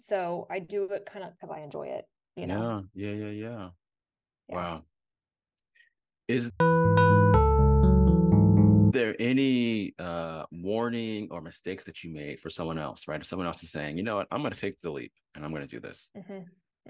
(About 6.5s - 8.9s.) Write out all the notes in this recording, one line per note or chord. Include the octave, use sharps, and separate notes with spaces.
E3 B4
G#2
B4
G#2
C#2 A4
C#2
F#3
E3
G#2
G#2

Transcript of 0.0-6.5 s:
so I do it kind of cuz I enjoy it, you know. Yeah, yeah, yeah, yeah. yeah. Wow is